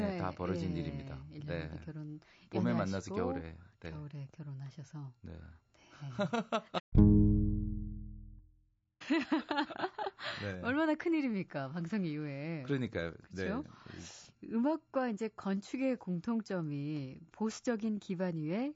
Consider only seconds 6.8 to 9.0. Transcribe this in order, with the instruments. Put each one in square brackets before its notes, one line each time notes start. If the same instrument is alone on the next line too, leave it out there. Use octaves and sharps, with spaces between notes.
[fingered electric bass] E1 G#2